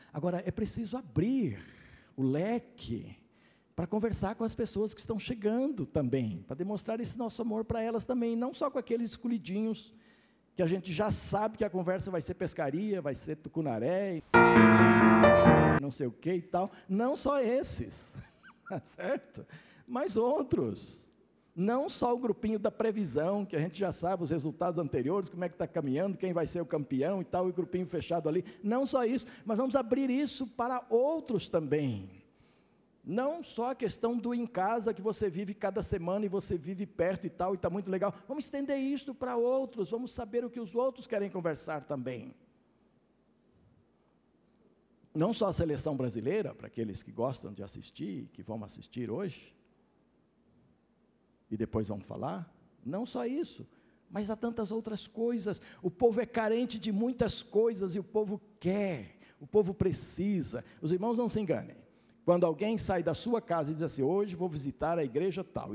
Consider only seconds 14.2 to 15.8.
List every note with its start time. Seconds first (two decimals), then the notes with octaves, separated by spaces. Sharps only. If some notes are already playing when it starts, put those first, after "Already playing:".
14.34 A#1 A#4
14.56 A2
14.78 A#1
15.01 A2
15.23 F1 D5
15.45 D#2 D#3